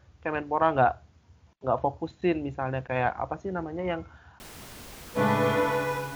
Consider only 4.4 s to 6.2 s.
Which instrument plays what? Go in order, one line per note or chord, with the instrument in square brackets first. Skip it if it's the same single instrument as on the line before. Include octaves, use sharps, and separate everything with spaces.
[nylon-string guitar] A2 C#3 G#3 [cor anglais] A3 [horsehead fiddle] D4 [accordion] B4
[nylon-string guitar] C#3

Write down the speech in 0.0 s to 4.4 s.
Kemenpora nggak nggak fokusin misalnya kayak apa sih namanya yang